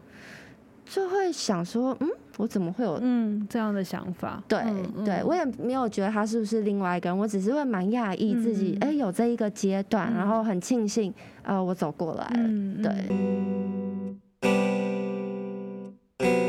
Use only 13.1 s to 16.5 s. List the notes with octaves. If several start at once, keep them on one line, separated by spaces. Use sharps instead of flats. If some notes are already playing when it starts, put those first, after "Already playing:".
Already playing: G2 F#3 B3
C3 G3 B3 D4
C3 F#3 B3